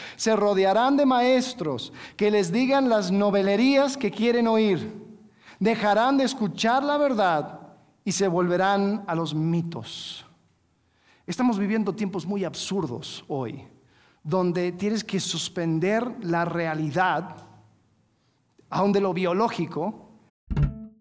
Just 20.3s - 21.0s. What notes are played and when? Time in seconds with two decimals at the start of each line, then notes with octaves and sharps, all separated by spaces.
20.51 A3
20.56 D3
20.62 A3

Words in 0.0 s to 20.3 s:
se rodearán de maestros que les digan las novelerías que quieren oír, dejarán de escuchar la verdad y se volverán a los mitos. Estamos viviendo tiempos muy absurdos hoy donde tienes que suspender la realidad, aun de lo biológico,